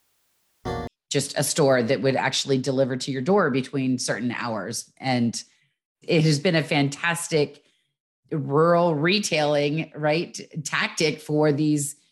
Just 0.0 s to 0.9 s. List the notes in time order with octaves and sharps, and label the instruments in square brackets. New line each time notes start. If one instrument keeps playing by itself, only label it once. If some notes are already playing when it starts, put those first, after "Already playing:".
[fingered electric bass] A#1 E2 B2 [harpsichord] F#3 A#3 D4